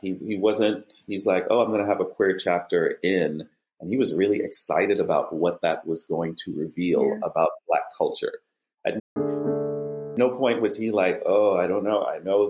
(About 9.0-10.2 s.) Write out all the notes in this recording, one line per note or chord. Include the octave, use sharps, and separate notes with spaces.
D3 A3 D4 G#4
D3 A3 D4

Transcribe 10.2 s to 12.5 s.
no point was he like, oh, I don't know. I know